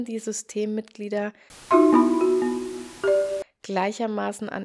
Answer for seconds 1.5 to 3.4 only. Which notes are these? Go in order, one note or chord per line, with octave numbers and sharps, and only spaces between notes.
D#4 F4 F#4 E5 C6
B3 E4 B5
F#4
B3
G4 D5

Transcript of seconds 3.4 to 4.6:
gleichermaßen an